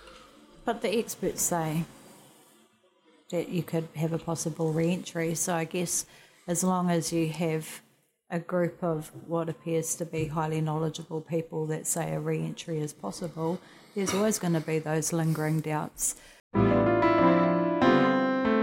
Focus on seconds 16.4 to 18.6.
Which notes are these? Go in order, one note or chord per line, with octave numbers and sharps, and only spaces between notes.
A1 A2 G3 B3 E4 F4
D4
F4
E4
F3 C4 D4 E4
D3 G3 B3 C4 F4
A3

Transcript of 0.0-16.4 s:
But the experts say that you could have a possible re-entry. So I guess as long as you have a group of what appears to be highly knowledgeable people that say a re-entry is possible, there's always going to be those lingering doubts